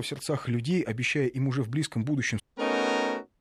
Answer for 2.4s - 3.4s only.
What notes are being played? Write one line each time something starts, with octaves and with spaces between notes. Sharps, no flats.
A3 B3 C#4 D#4 F#4 A#4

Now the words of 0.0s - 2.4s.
в сердцах людей, обещая им уже в близком будущем